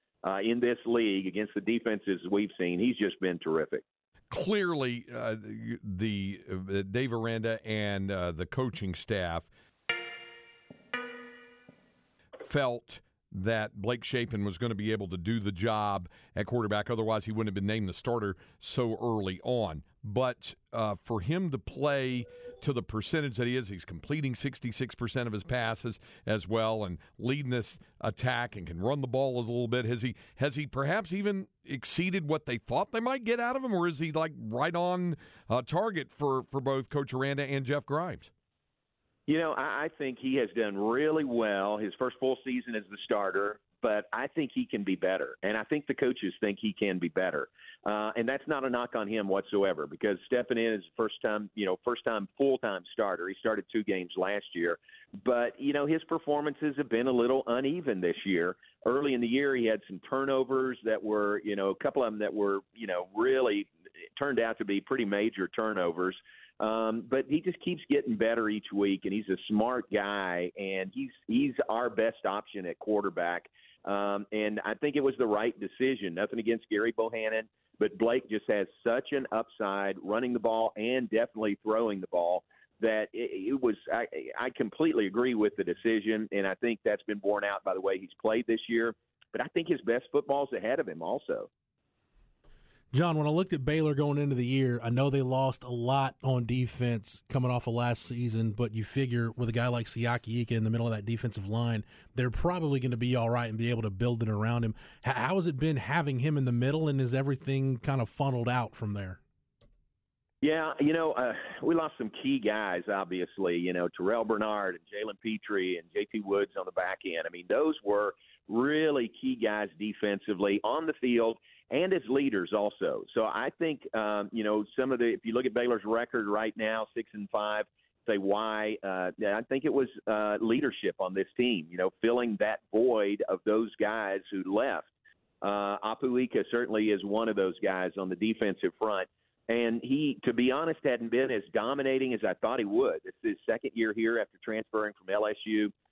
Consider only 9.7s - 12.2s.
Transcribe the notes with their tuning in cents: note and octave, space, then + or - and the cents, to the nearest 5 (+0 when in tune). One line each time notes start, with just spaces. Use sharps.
F4 +0 A#4 +0 F5 +15
B3 +0 A#4 +35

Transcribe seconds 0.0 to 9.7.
uh, in this league against the defenses we've seen. He's just been terrific clearly uh, the uh, Dave Aranda and uh, the coaching staff